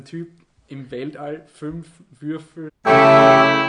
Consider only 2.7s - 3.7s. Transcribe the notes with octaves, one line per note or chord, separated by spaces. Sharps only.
C#3 E3 F#3 A3 E4 G4 E5 G5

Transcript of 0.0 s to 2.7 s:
Typ im Weltall fünf Würfel